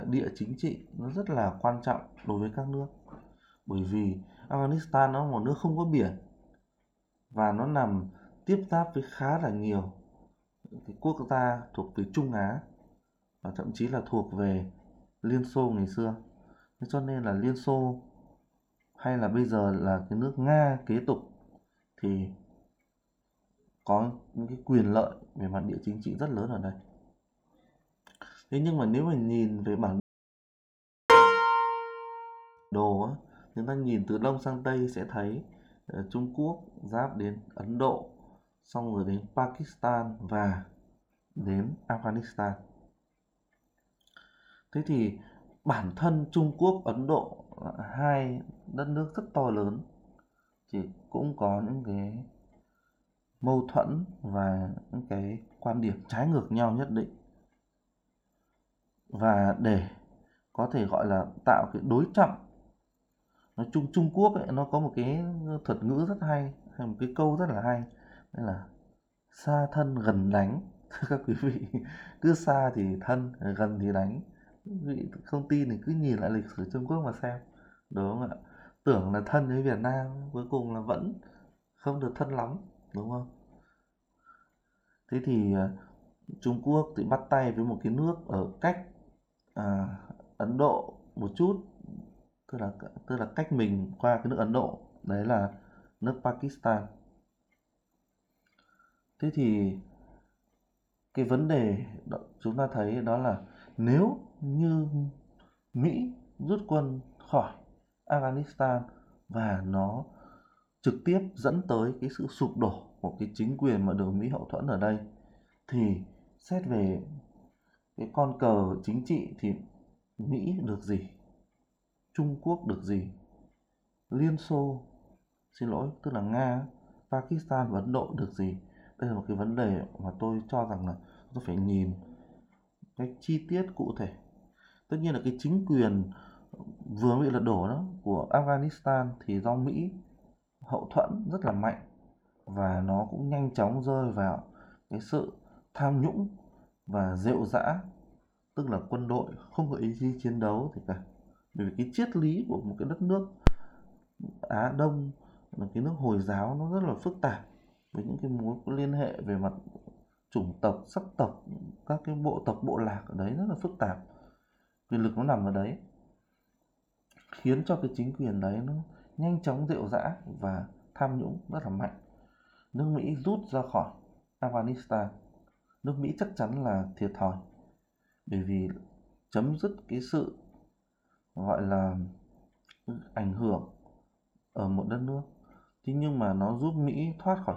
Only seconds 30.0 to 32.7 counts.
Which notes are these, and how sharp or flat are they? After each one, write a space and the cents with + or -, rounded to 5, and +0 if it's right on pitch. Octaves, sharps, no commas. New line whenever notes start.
A#4 -15 C6 +0